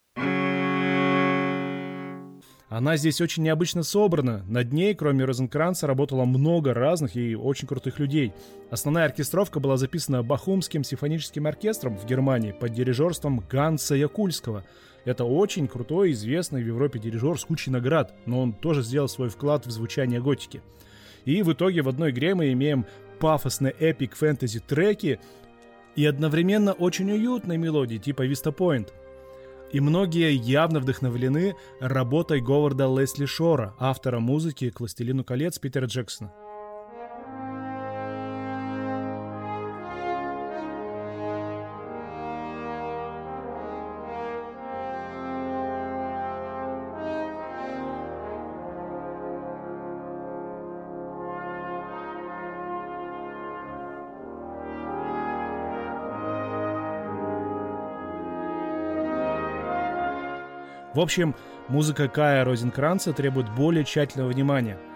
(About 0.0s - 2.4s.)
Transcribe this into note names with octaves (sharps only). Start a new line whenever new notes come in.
C#3 F#3